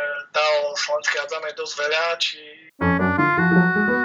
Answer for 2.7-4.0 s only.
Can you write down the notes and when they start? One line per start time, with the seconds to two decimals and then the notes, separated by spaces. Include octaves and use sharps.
2.81 F2 C#4
2.99 F#2 D4
3.18 D3 F4
3.38 F3 F#4
3.51 F3
3.56 F#3
3.76 G#3
3.88 B3